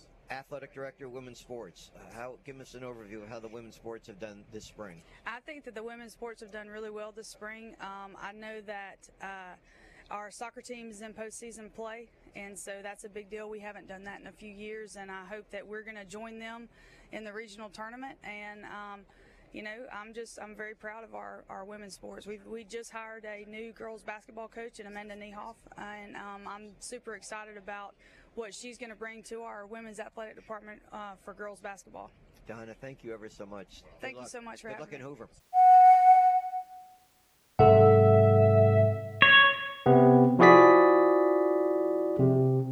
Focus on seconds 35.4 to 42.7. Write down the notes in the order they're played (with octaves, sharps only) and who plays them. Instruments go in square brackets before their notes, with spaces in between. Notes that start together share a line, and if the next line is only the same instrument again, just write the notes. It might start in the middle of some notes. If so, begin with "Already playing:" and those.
[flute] F#5
[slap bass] G#2 C3 F#3 [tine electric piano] A4 F#5 [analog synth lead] E5
[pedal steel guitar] C#5
[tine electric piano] C3 B3 C4
F3 E4 F#4 G#4 D5 B6
C3